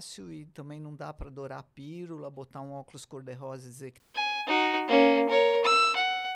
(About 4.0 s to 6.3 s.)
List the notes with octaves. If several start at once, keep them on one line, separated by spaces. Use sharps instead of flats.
G#5
D#4 F#4
A#3 C#4
A#4 C#5
E6
F#5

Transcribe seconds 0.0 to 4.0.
e também não dá para adorar a pílula, botar um óculos cor-de-rosa e dizer que